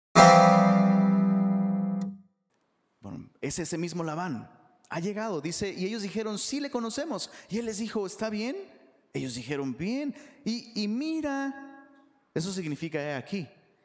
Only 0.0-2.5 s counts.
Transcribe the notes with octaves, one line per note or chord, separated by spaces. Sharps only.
C3 E3 F3 G3 C4